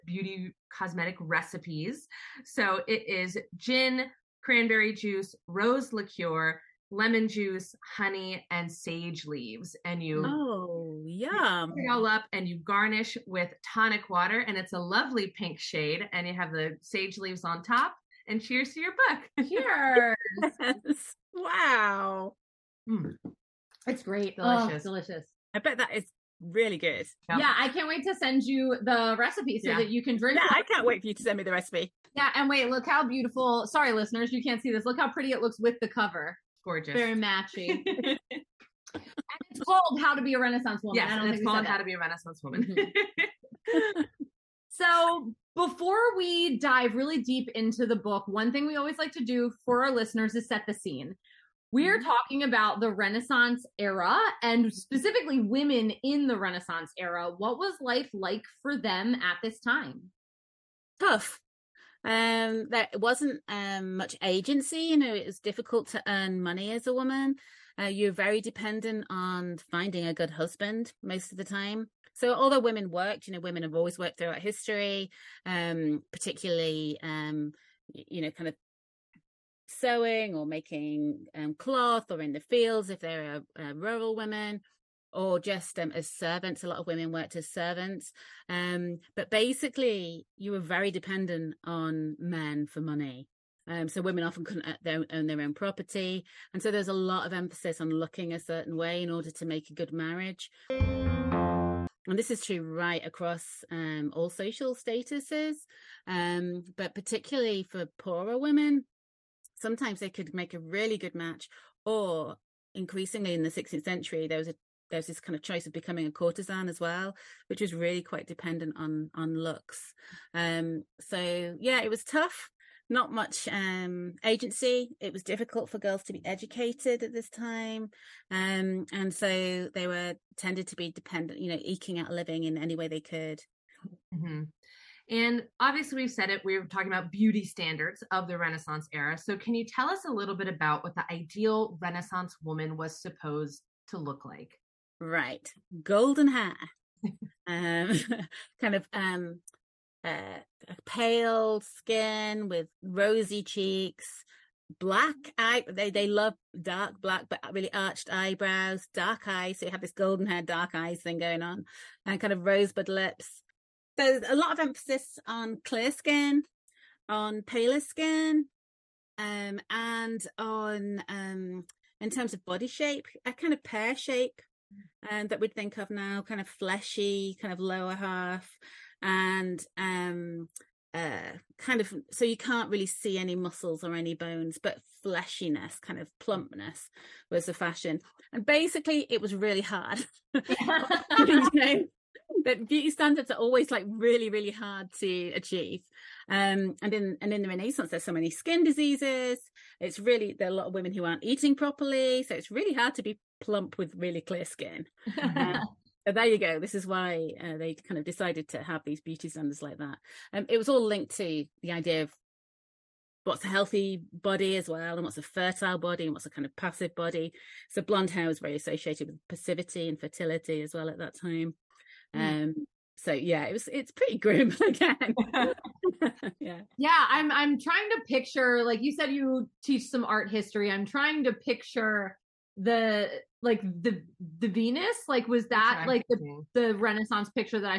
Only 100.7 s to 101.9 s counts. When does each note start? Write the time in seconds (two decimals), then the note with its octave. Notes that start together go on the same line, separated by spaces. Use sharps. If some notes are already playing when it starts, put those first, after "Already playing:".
Already playing: C4
100.80 F2
101.06 E2
101.31 F2